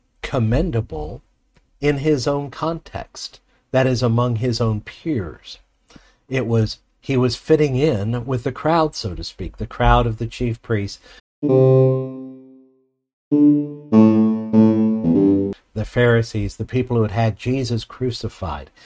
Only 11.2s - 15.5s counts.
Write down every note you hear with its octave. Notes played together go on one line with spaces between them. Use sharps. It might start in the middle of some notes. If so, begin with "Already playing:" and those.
D3
C3
D3
A2
A2
E2
G2